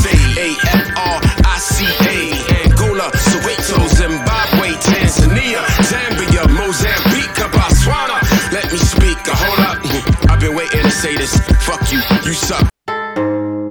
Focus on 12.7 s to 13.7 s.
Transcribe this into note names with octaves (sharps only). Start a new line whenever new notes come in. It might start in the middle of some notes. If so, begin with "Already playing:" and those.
G#3 A4
G#2